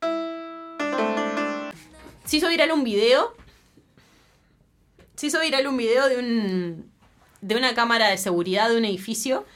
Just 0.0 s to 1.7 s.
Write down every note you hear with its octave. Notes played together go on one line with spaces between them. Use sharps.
E4
D4
C4
A3
D4
D4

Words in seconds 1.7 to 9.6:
se hizo viral un video. Se hizo viral un video de un. de una cámara de seguridad de un edificio.